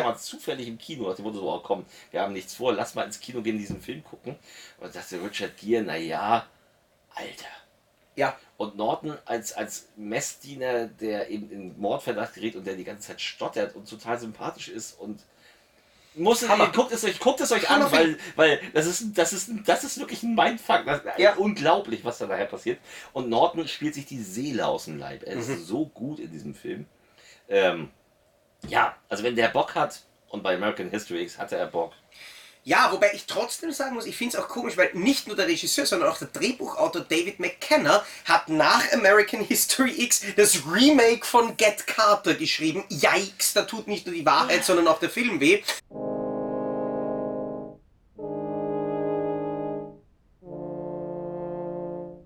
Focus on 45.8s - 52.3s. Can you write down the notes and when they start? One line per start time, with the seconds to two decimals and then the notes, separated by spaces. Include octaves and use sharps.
45.92 D2 C3 D#3 G#3 C4
48.18 G#2 D#3 G#3 D4 G#4
50.43 D2 D3 F3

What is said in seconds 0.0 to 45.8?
damals zufällig im Kino, dachte, wurde so, oh, komm, wir haben nichts vor, lass mal ins Kino gehen, diesen Film gucken. Und dachte Richard Gere, naja, Alter. ja. Und Norton als, als Messdiener, der eben in Mordverdacht gerät und der die ganze Zeit stottert und total sympathisch ist und muss es, guckt es euch, guckt es euch an, weil, weil das ist, das ist, das ist wirklich ein Mindfuck. Das, Ja. Unglaublich, was da nachher passiert. Und Norton spielt sich die Seele aus dem Leib. Er Mhm. ist so gut in diesem Film. Ähm, ja, also wenn der Bock hat, und bei American History X hatte er Bock. Ja, wobei ich trotzdem sagen muss, ich finde es auch komisch, weil nicht nur der Regisseur, sondern auch der Drehbuchautor David McKenna hat nach American History X das Remake von Get Carter geschrieben. Yikes, da tut nicht nur die Wahrheit, sondern auch der Film weh.